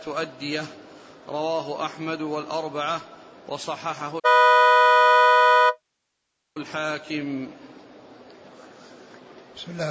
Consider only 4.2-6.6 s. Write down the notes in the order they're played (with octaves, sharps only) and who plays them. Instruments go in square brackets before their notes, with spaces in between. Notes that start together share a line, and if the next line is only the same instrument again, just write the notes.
[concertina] B4 D#5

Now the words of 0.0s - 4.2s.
تؤديه. رواه أحمد والأربعة وصححه